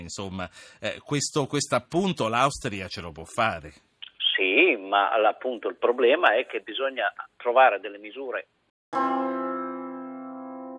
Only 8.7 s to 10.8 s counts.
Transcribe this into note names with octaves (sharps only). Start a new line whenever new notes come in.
E3 C4 F4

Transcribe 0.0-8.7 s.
Insomma, eh, questo, questo appunto l'Austria ce lo può fare. Ma appunto il problema è che bisogna trovare delle misure